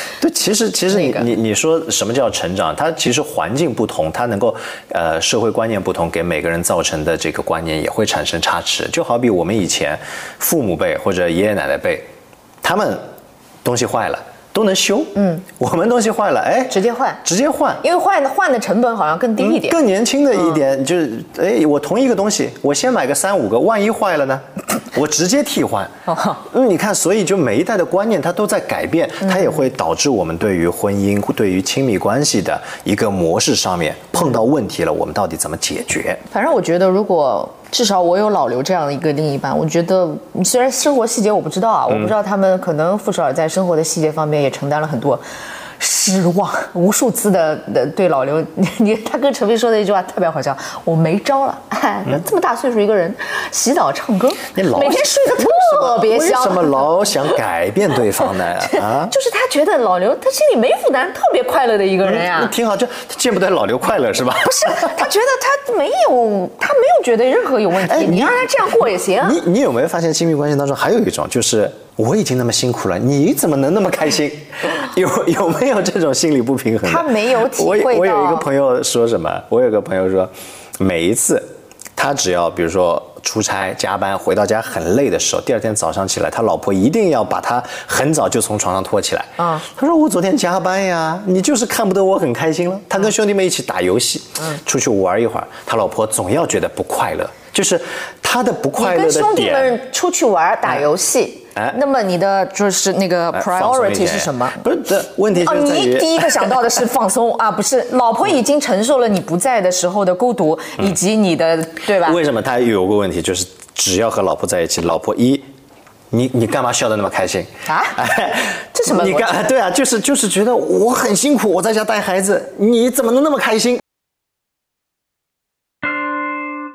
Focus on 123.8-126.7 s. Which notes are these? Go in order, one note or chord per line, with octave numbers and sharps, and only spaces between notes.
D4 C5 F6